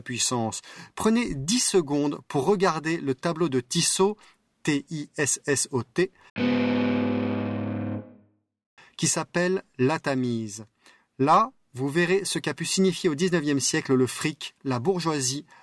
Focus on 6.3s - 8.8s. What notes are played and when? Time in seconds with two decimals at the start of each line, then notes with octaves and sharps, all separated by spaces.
6.38 G#2 B3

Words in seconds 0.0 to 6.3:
puissance. Prenez 10 secondes pour regarder le tableau de Tissot, T-I-S-S-O-T,